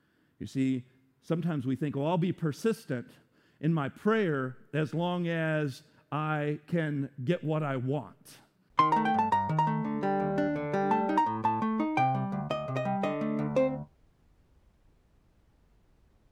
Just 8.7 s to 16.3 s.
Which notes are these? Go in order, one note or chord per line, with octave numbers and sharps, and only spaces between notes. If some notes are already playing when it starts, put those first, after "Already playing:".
D#3 C6
A3 A#5
G5
G2 A5
G2 A#5
D#3
A#5
A3
D3
G3
D#2
D4
D3
G3
A3 A5
D#4
A#5
A2
A2 A5
A3
D#4
C3 G5
G3
D2
D2 D#5
C3
D#5
G3
D3 D#5
A3
D2
C4 C5